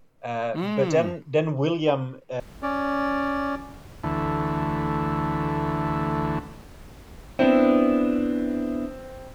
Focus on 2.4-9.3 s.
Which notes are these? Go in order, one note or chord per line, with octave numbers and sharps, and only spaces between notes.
C#4 D5
D2 E3 A3
B3 C4 D4 E4